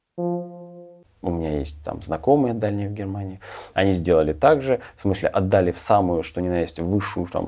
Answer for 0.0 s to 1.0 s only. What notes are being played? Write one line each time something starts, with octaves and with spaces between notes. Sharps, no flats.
F3